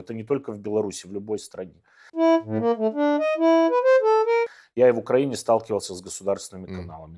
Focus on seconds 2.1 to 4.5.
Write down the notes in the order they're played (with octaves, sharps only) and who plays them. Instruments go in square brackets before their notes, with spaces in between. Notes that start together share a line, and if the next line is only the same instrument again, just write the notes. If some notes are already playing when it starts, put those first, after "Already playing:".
[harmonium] E4
A2
A#3
A3
D4
D#5
E4
B4
C5
A4
A#4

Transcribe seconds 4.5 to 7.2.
Я и в Украине сталкивался с государственными Мгм. каналами.